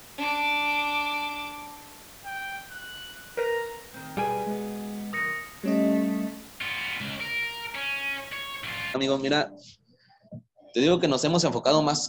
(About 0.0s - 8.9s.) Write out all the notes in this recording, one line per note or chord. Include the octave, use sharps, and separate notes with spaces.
D4 D6
G5
F#6
A#4 B4 A#5 A#6
D#3 C4
B2 G3 G#4 B4 G5 G#5
G#3 B3
F#2 D#3 D#6 A#6 C#7
G3 A3 C#4 D#5
B3 F4
C#2
A#4
C#4
C#5
C2 F4